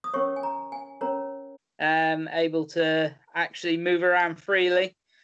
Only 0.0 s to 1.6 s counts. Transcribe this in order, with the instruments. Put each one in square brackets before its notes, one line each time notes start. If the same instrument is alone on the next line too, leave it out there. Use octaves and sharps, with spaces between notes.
[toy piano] D#6
C#4 A#4 C#5 C#6
G#5
A#5
G#5
C#4 A#4 C#5 A#5